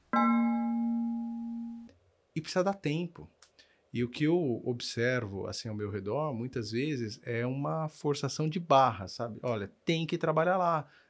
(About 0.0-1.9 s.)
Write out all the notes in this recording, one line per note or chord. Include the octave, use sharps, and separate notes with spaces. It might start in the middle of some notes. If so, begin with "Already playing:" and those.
A#3 G#5